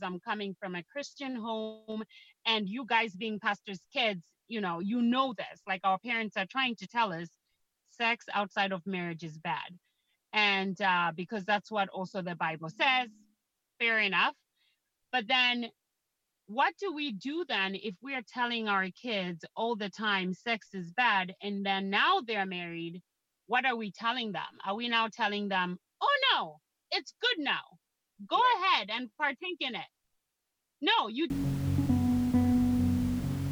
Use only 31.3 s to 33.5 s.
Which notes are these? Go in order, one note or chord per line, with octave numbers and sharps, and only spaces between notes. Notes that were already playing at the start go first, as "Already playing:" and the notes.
Already playing: F#1 F#2 C#4
C#3
F#2
C#4
F#2 B3
F#1
F#2 B3
F#1
F#2
F#1
C#3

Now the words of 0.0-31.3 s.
I'm coming from a Christian home and you guys being pastors' kids, you know, you know this. Like our parents are trying to tell us sex outside of marriage is bad. And uh, because that's what also the Bible says, fair enough. But then what do we do then if we are telling our kids all the time sex is bad and then now they're married? What are we telling them? Are we now telling them oh no it's good now. Go ahead and partake in it. No you